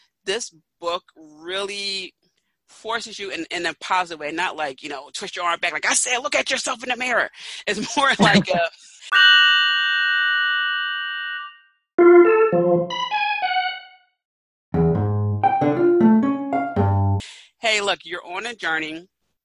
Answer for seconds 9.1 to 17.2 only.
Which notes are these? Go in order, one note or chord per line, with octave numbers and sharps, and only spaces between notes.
D6 F#6 G6 A#6 F7 F#7
F4
A4
F3
B5
G#5
F#5
E2
G#2
G5
D3
F4
A3
C#4
F5
G2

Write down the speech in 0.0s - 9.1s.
this book really forces you in, in a positive way, not like, you know, twist your arm back, like I said, look at yourself in the mirror. It's more like, a,